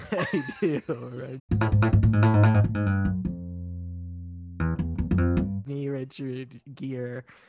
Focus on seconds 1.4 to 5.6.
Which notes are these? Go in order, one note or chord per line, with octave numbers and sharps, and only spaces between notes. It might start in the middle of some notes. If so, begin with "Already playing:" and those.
G#2
A2
G#2
A2
G#2
A2
G#2
A2
G#2
A2
G#2
A2
G#2
G2
F#2
F2
E2
E2
E2
F#2
F2
G2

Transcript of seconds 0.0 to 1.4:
I do.